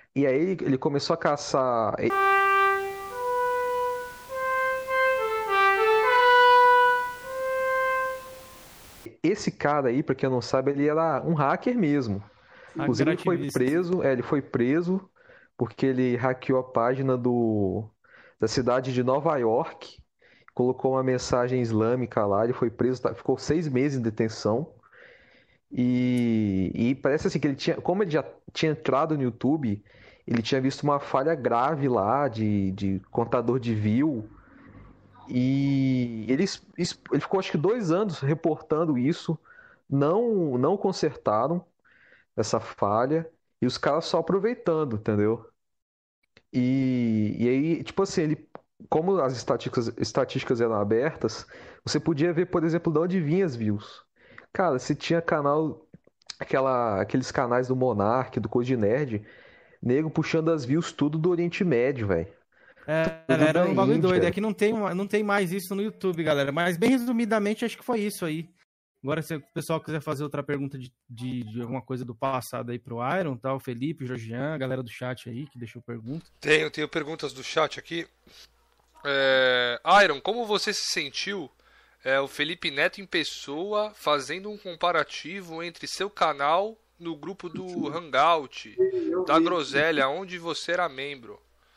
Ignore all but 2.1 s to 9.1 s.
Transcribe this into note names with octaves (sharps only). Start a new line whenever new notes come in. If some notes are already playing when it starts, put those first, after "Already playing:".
Already playing: G4
B4
C5
C5
A4
G4
A4
B4
C5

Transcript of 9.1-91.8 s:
Esse cara aí, para quem não sabe, ele era um hacker mesmo. Ah, Inclusive, ele foi preso. É, ele foi preso porque ele hackeou a página do da cidade de Nova York colocou uma mensagem islâmica lá, ele foi preso, tá, ficou seis meses em detenção. E, e, parece assim que ele tinha, como ele já tinha entrado no YouTube, ele tinha visto uma falha grave lá de, de contador de view. E ele, ele ficou acho que dois anos reportando isso, não, não consertaram essa falha, e os caras só aproveitando, entendeu? E, e aí, tipo assim, ele como as estatísticas, estatísticas eram abertas, você podia ver, por exemplo, de onde vinha as views. Cara, se tinha canal, aquela, aqueles canais do Monark, do Code Nerd, nego puxando as views tudo do Oriente Médio, velho. É, era um bagulho doido. É que não tem, não tem mais isso no YouTube, galera. Mas bem resumidamente, acho que foi isso aí. Agora, se o pessoal quiser fazer outra pergunta de, de, de, alguma coisa do passado aí pro Iron, tá? O Felipe, o Jorgian, a galera do chat aí que deixou pergunta. Tenho, tenho perguntas do chat aqui. É, Iron, como você se sentiu é, o Felipe Neto em pessoa fazendo um comparativo entre seu canal no grupo do Hangout, da Groselha, onde você era membro?